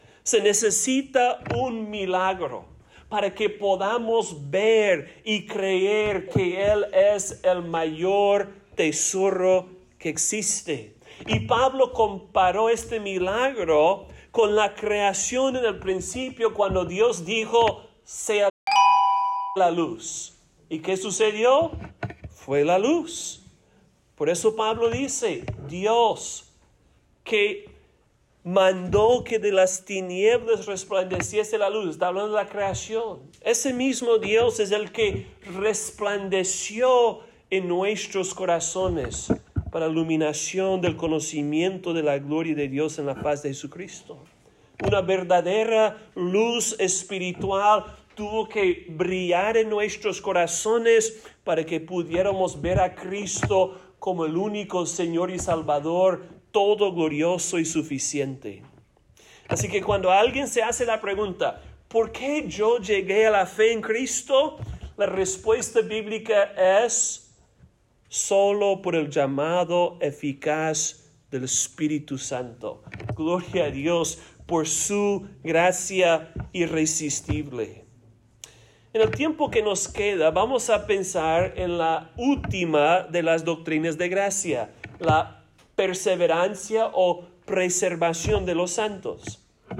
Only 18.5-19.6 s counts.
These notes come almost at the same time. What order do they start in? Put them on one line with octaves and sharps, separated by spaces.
G5 G#5 B5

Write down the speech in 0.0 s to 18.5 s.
se necesita un milagro para que podamos ver y creer que Él es el mayor tesoro que existe. Y Pablo comparó este milagro con la creación en el principio cuando Dios dijo, sea